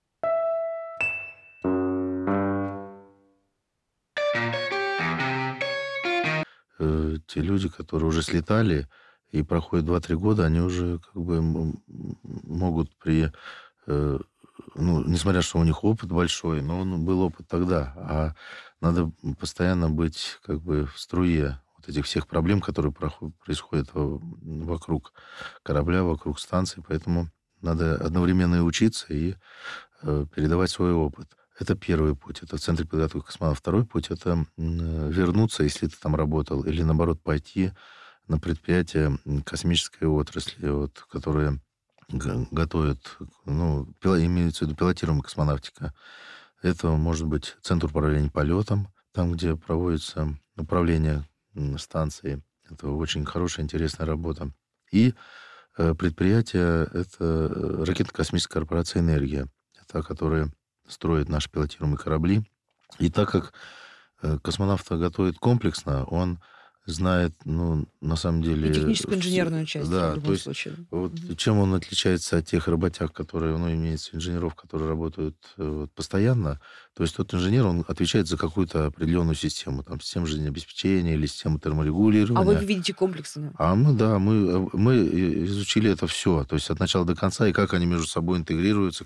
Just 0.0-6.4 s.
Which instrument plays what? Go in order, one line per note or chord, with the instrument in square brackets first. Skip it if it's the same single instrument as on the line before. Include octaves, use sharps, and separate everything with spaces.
[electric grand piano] E5
E7
F#2
G2
[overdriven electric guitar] D5
A#2
C#5
G4
E2
C3
C#5
F4
D#3